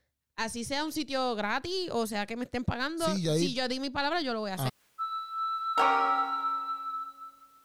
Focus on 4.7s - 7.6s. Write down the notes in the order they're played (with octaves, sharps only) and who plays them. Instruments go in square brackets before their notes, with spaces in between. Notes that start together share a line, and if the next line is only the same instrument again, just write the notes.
[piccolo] E6
[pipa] C#4 G4 A#4